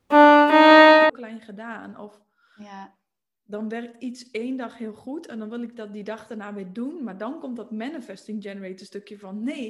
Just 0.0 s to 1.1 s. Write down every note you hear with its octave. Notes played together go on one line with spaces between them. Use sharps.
D4
D#4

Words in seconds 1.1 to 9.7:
klein gedaan. Of ja. dan werkt iets één dag heel goed en dan wil ik dat die dag daarna weer doen. Maar dan komt dat manifesting generator stukje van, nee,